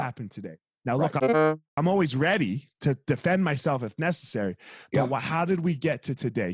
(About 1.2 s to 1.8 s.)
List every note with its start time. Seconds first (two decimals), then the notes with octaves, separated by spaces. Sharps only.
1.22 C3
1.28 A#3
1.33 D#3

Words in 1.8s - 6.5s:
I'm always ready to defend myself if necessary. But Yeah. how did we get to today?